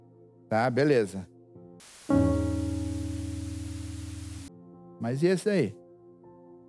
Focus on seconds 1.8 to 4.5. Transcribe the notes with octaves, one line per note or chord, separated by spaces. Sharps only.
E2 G#2 C#4 D#4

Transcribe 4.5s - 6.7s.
Mas e esse aí?